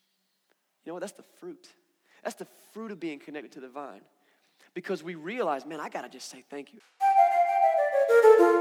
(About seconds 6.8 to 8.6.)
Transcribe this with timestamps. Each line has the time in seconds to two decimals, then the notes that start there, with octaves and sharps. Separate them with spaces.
7.01 G5
7.17 F5
7.31 F5
7.47 G5
7.62 E5
7.77 D5
7.92 C#5
8.08 A#4
8.23 A4
8.38 F4